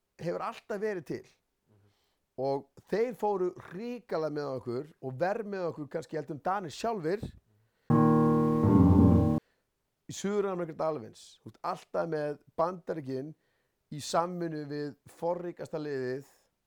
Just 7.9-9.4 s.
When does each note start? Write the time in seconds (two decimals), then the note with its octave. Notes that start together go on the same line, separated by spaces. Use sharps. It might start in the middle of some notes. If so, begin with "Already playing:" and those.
Already playing: A#2 D#3
8.63 G2
8.75 F2
8.87 G2
8.98 F2 A#2
9.10 A#2 D#3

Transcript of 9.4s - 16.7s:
í Suður-Amerika Dalvins, þú veist, alltaf með bandaríkinn í samvinnu við forríkasta liðið